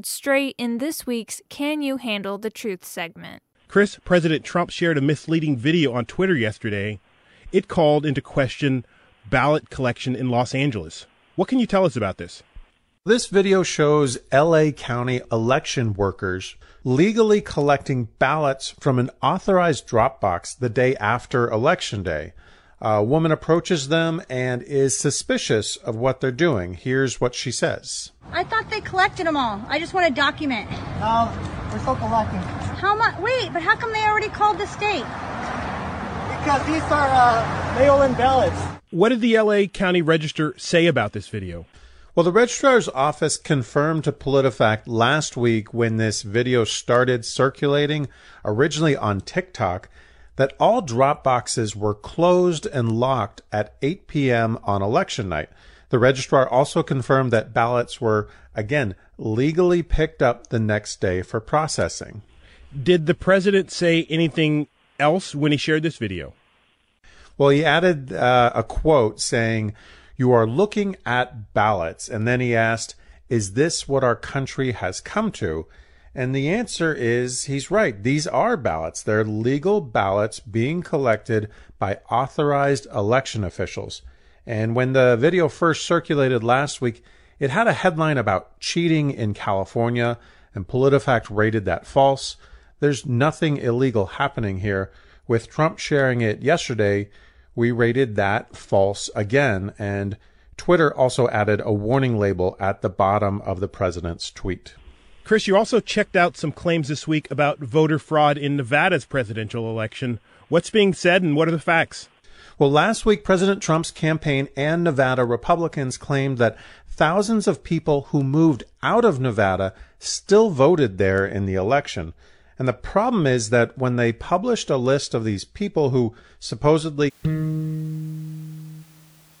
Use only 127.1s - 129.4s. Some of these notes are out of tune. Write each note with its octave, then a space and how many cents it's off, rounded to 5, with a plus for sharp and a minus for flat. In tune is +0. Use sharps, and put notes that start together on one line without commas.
D#3 +10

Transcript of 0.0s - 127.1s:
straight in this week's Can You Handle the Truth segment. Chris, President Trump shared a misleading video on Twitter yesterday. It called into question ballot collection in Los Angeles. What can you tell us about this? This video shows LA County election workers legally collecting ballots from an authorized drop box the day after Election Day. A woman approaches them and is suspicious of what they're doing. Here's what she says. I thought they collected them all. I just want a document. No, we're still collecting. How much? Wait, but how come they already called the state? Because these are uh, mail-in ballots. What did the LA County Registrar say about this video? Well, the registrar's office confirmed to PolitiFact last week when this video started circulating, originally on TikTok, that all drop boxes were closed and locked at 8 p.m. on election night. The registrar also confirmed that ballots were, again, legally picked up the next day for processing. Did the president say anything else when he shared this video? Well, he added uh, a quote saying, you are looking at ballots. And then he asked, Is this what our country has come to? And the answer is he's right. These are ballots. They're legal ballots being collected by authorized election officials. And when the video first circulated last week, it had a headline about cheating in California, and PolitiFact rated that false. There's nothing illegal happening here. With Trump sharing it yesterday, we rated that false again, and Twitter also added a warning label at the bottom of the president's tweet. Chris, you also checked out some claims this week about voter fraud in Nevada's presidential election. What's being said and what are the facts? Well, last week, President Trump's campaign and Nevada Republicans claimed that thousands of people who moved out of Nevada still voted there in the election. And the problem is that when they published a list of these people who supposedly